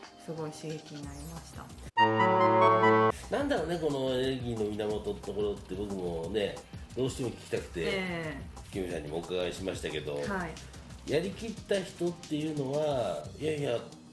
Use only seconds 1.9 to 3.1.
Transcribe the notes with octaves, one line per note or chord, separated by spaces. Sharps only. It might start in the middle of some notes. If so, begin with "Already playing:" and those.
A2 A#5
F#3 B5
A2 C6
A3 C#6
A2 B5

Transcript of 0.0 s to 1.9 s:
すごい刺激になりました。